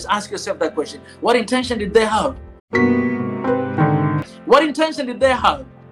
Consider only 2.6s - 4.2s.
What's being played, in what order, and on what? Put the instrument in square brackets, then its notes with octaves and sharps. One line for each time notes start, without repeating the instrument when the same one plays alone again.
[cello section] G2 C3 B3 [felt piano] A#3 F#4 B6
[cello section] G#2 C3
[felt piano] C4 B4
D3 D#3